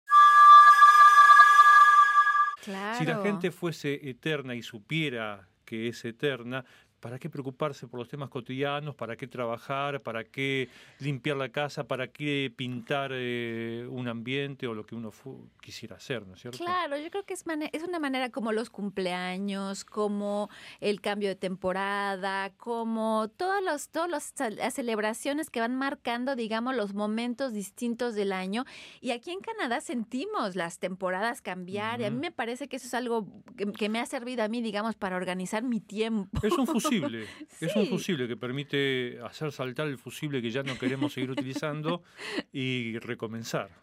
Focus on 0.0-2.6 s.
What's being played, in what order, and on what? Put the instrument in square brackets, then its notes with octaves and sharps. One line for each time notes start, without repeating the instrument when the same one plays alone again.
[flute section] D6 G#6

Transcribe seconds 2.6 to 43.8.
Si la gente fuese eterna y supiera que es eterna, ¿para qué preocuparse por los temas cotidianos? ¿Para qué trabajar? ¿Para qué limpiar la casa? ¿Para qué pintar eh, un ambiente o lo que uno quisiera hacer? ¿No es cierto? Claro, yo creo que es, es una manera como los cumpleaños, como el cambio de temporada, como todas los, todas las celebraciones que van marcando, digamos, los momentos distintos del año. Y aquí en Canadá sentimos las temporadas cambiar y a mí me parece que eso es algo que, que me ha servido a mí, digamos, para organizar mi tiempo. Es un fusible, es un fusible que permite hacer saltar el fusible que ya no queremos seguir utilizando y recomenzar.